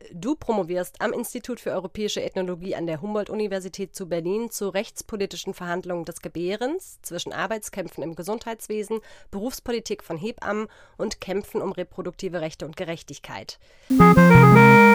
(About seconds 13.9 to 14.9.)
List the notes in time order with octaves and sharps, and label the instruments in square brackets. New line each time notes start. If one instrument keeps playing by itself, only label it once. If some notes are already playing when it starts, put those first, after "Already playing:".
Already playing: [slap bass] C4
[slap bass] F3 [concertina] G#4
[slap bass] F3 [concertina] C5
[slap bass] C3 [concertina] A#4
[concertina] G#4
[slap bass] G#3 [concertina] A#4